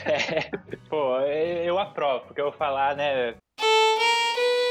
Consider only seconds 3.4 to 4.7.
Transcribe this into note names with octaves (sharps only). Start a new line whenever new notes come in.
A4
A#4
B4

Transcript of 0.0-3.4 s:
É, pô, eu aprovo, porque eu vou falar, né?